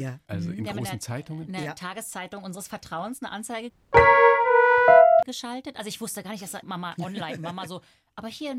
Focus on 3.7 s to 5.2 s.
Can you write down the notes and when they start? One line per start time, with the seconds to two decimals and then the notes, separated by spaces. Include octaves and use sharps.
3.94 A#4 C#5 B6
4.45 B4
4.88 E5 F5